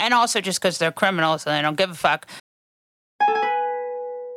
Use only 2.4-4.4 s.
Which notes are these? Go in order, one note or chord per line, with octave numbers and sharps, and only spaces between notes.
G#5
A4
G#5
B4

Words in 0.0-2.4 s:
and also just because they're criminals and they don't give a fuck.